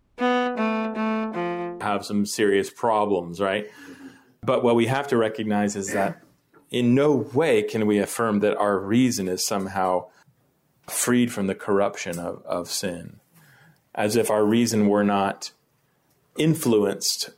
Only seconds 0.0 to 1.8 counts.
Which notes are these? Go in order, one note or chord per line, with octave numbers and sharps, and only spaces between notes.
B3
A3
A3
F3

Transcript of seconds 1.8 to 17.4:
have some serious problems, right? But what we have to recognize is that in no way can we affirm that our reason is somehow freed from the corruption of, of sin, as if our reason were not influenced